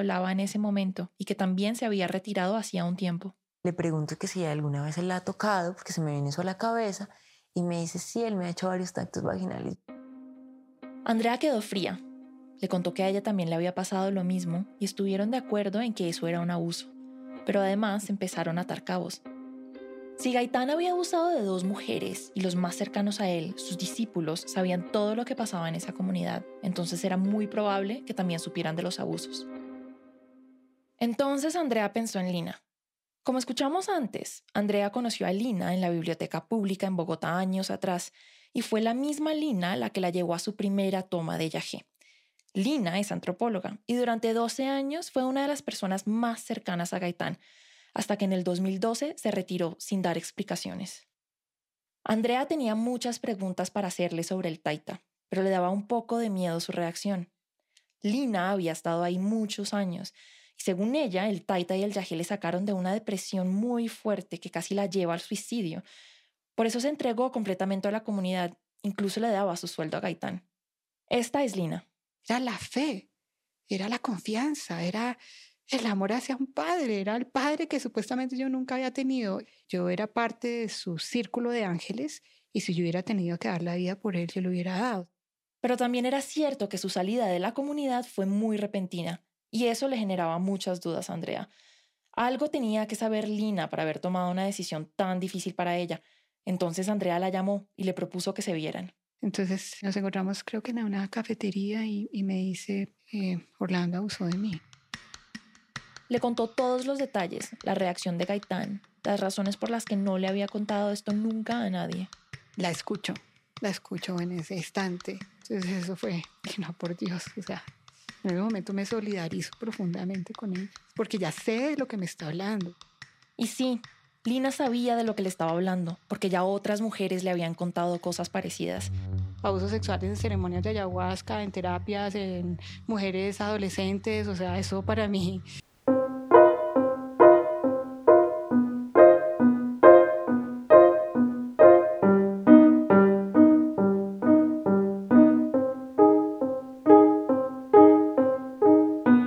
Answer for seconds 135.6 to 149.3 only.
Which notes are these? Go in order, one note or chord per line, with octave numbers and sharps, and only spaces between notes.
C4
F4 B4 D#5
C4
F4 B4 D#5
C4
F4 B4 D#5
B3
F4 C5 D#5
B3
F4 C5 D#5
B3
F4 C5 D#5
B3
F4 C5 D#5
G3
B3 D#4
G3
B3 D#4
G3
B3 D#4
G3
B3 D#4
C4
D#4 G#4
C4
D#4 G#4
C4
D#4 G#4
C4
D#4 G#4
B3